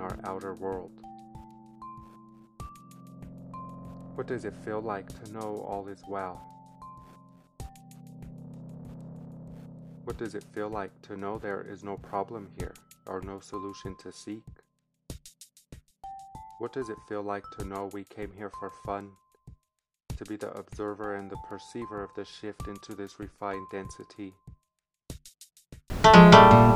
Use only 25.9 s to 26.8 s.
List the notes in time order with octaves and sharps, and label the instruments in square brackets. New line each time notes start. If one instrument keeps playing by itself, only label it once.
[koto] A3
[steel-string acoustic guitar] F3 [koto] G#3
[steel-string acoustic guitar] A#2 [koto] G3 A3
[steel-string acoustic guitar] A#2